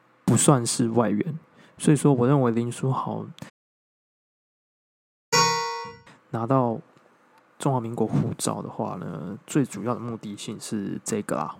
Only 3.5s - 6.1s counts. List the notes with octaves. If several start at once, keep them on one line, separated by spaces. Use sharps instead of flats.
A#4 B4 C#6